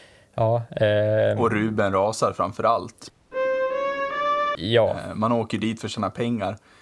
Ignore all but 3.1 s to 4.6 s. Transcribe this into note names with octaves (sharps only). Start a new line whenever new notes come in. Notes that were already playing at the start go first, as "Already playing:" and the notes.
C5
C#5
D5